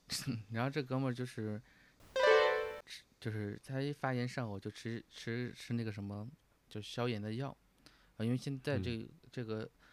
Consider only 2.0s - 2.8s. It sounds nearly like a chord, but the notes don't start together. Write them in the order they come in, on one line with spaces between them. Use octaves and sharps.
C5 B4 D5 A4 F#4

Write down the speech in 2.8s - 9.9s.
就是他一发炎上火就吃吃吃那个什么就消炎的药，啊，因为现在这这个